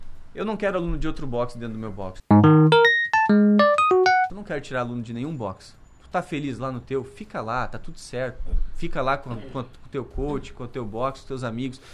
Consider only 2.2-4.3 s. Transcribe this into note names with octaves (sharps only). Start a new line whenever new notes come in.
G#2
D#3
A#4
A#6
A5
G#3
D5
D#6
F#4
F#5